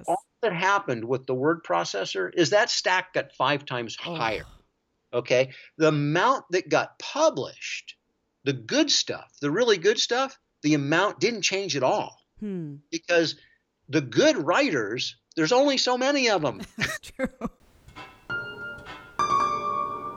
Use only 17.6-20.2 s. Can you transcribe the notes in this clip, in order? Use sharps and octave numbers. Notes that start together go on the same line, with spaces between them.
F6
D6
C#6
D6